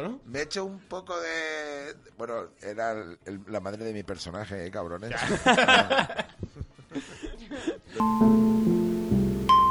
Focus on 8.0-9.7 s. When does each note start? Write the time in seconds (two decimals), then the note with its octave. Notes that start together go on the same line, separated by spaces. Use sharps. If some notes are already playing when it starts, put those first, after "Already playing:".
Already playing: A3 A5 C6
8.21 A3
8.66 F3
9.11 C2
9.49 C6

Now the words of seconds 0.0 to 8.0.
¿no? Me he hecho un poco de... Bueno, era el- el- la madre de mi personaje, ¿eh, cabrones? Lo